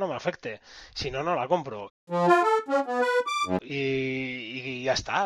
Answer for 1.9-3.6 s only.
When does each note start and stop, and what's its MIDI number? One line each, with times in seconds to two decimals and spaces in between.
2.10 2.26 53
2.27 2.42 65
2.43 2.58 69
2.68 2.80 61
2.86 3.00 59
3.01 3.20 71
3.27 3.44 86
3.45 3.56 42